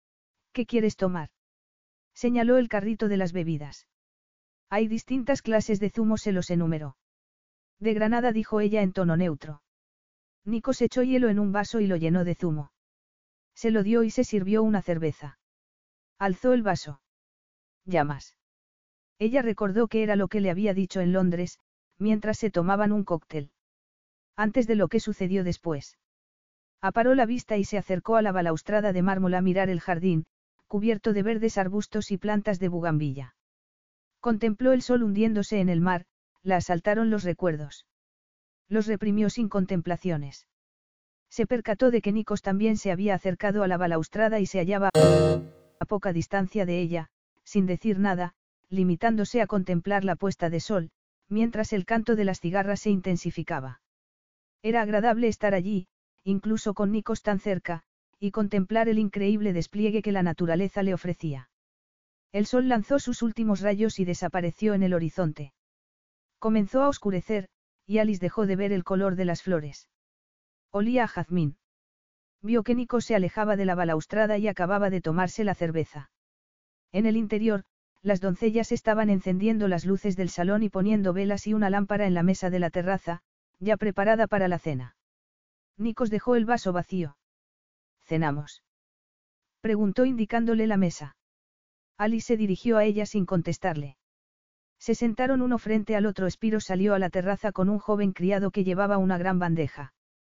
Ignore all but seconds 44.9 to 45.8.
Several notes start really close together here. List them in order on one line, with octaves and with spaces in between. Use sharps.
D#3 C3 F2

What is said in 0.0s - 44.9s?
¿Qué quieres tomar? Señaló el carrito de las bebidas. Hay distintas clases de zumo, se los enumeró. De granada dijo ella en tono neutro. Nikos echó hielo en un vaso y lo llenó de zumo. Se lo dio y se sirvió una cerveza. Alzó el vaso. Llamas. Ella recordó que era lo que le había dicho en Londres, mientras se tomaban un cóctel. Antes de lo que sucedió después. Aparó la vista y se acercó a la balaustrada de mármol a mirar el jardín, cubierto de verdes arbustos y plantas de bugambilla. Contempló el sol hundiéndose en el mar, la asaltaron los recuerdos. Los reprimió sin contemplaciones. Se percató de que Nikos también se había acercado a la balaustrada y se hallaba